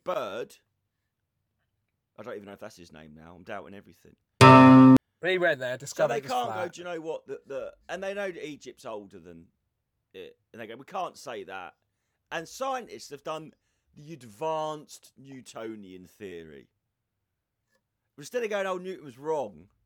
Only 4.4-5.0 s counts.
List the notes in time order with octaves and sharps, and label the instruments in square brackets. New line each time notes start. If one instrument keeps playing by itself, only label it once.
[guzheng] C3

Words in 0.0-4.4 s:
Byrd. I don't even know if that's his name now. I'm doubting everything.